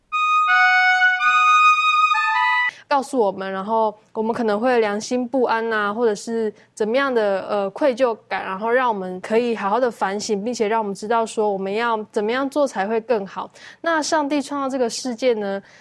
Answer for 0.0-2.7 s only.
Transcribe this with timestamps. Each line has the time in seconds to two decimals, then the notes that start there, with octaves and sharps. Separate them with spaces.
0.13 D#6
0.48 F#5
1.20 D#6
2.14 A5
2.35 B5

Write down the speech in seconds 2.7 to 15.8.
告诉我们，然后我们可能会良心不安呐，或者是怎么样的呃愧疚感，然后让我们可以好好的反省，并且让我们知道说我们要怎么样做才会更好。那上帝创造这个世界呢？